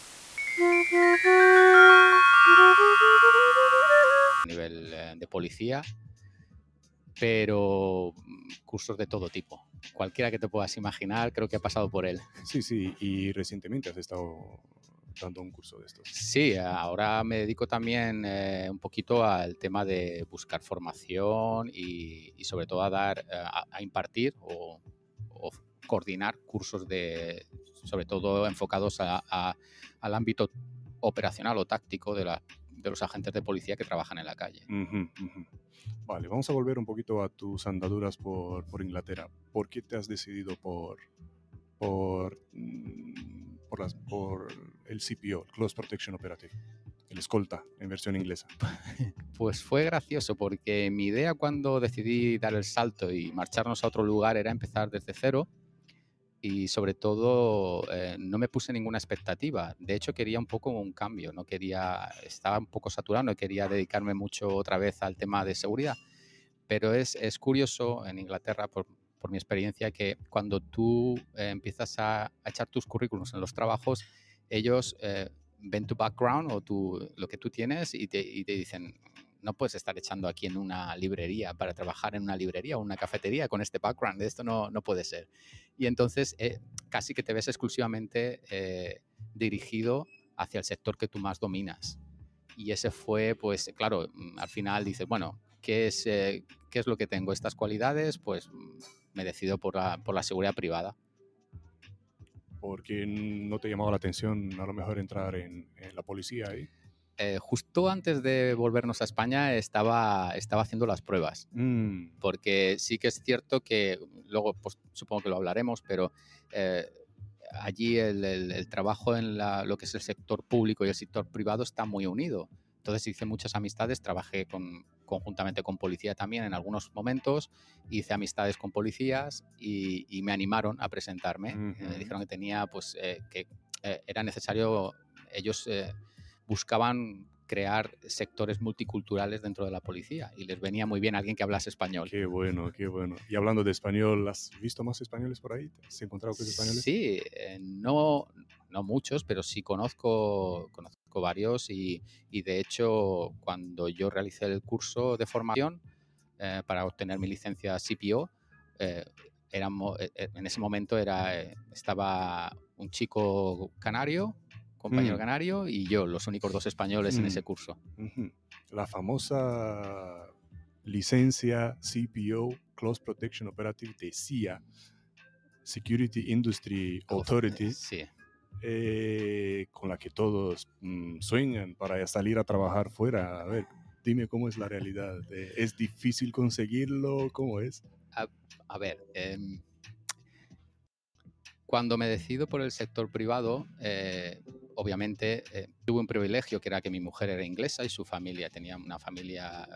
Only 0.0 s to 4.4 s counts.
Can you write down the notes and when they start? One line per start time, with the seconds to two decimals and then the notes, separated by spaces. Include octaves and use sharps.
0.38 C#7
0.47 C7
0.58 F4 B6
0.72 D7
0.80 C#7
0.87 C7
0.91 F4 B6
1.02 A#6
1.13 G#6
1.24 F#4 A6
1.40 G6
1.56 F#6
1.74 F6
1.89 C#6
2.12 C#6
2.34 D6
2.45 F4 F6
2.56 F#4 E6
2.78 G#4 D6
3.00 A4 D#6
3.22 A#4
3.33 A#4
3.39 B4
3.55 C5
3.71 C5
3.82 D#5
3.88 D5
4.04 C5
4.10 C#5